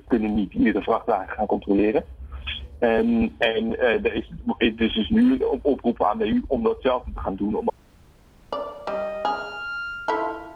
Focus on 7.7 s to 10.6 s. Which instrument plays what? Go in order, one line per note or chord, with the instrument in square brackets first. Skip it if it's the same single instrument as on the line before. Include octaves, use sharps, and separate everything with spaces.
[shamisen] D5
[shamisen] G3 [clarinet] D#5
[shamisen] G#4 [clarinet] F6
[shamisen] E4 F4 A4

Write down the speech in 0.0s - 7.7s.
kunnen niet iedere vrachtwagen gaan controleren. En, en eh, er is dus is nu een oproep aan de EU om dat zelf te gaan doen, om